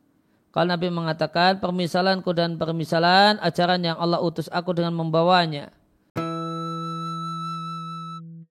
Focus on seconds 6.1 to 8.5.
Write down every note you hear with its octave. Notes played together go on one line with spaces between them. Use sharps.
E3 E6